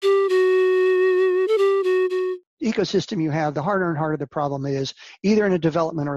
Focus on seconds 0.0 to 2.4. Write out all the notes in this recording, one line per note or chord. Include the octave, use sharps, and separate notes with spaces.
G4
F#4
A4
G4
F#4
F#4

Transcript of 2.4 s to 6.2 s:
ecosystem you have, the harder and harder the problem is, either in a development or